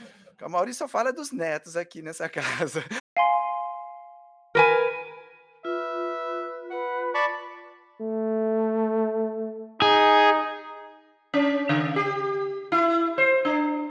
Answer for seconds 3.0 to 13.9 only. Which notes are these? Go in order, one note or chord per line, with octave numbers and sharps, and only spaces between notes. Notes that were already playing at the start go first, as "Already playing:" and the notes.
F5 G#5 C6
A#4 B4 G#5
F4 B4 E5
B4 F#5
D5 A5 B5 C#6
A3
D#4 G#4
C#4
C#3
G4
E4
C5
D4